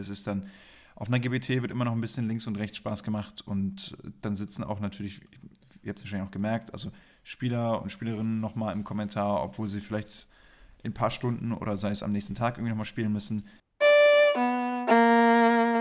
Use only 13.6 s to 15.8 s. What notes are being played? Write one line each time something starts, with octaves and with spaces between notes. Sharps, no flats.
D5
B3
A#3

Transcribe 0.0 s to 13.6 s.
Das ist dann auf einer GBT wird immer noch ein bisschen links und rechts Spaß gemacht und dann sitzen auch natürlich, ihr habt es wahrscheinlich auch gemerkt, also Spieler und Spielerinnen nochmal im Kommentar, obwohl sie vielleicht in ein paar Stunden oder sei es am nächsten Tag irgendwie nochmal spielen müssen.